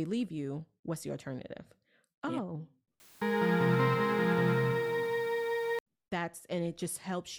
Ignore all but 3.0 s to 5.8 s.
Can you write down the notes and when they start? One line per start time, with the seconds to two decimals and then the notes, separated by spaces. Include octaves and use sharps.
3.21 G#3 A#4
3.41 F3
3.60 C3
3.79 C4
3.99 G#3
4.19 F3
4.38 C3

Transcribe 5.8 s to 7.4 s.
that's and it just helps